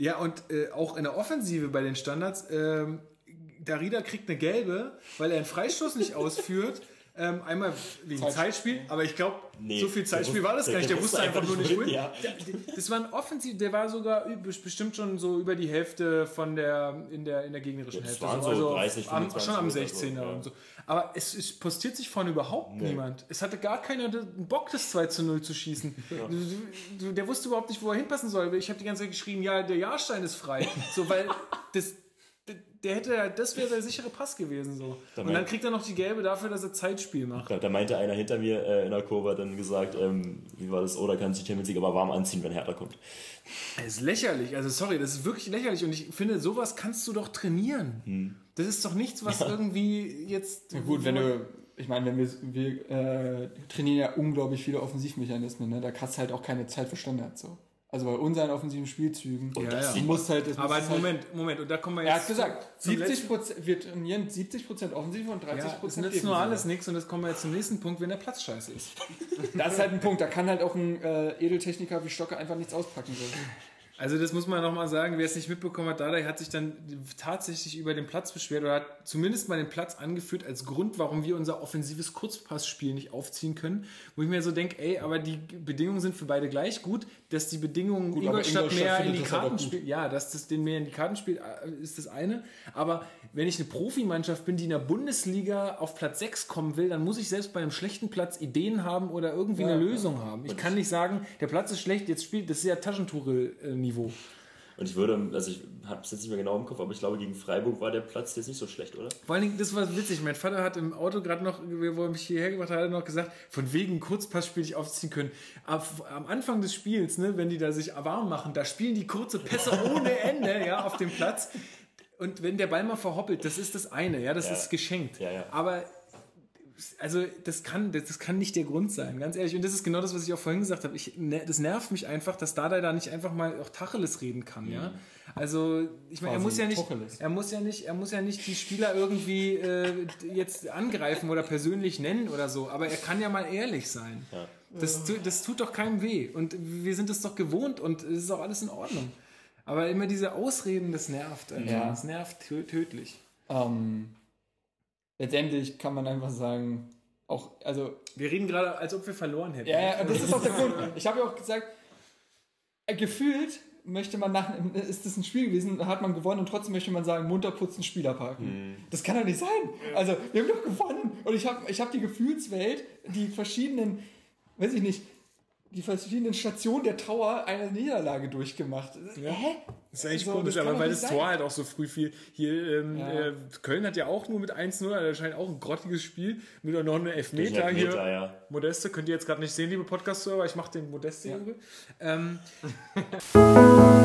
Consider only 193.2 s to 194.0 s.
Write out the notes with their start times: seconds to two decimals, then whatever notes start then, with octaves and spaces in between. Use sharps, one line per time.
193.35 A2 G#4
193.56 B3
193.78 A2